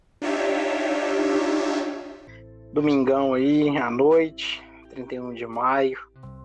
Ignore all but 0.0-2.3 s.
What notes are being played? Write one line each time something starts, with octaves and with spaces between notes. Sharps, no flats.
D4 D#4 F4 G4 C#5 E5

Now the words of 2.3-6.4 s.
Domingão aí, à noite, 31 de maio.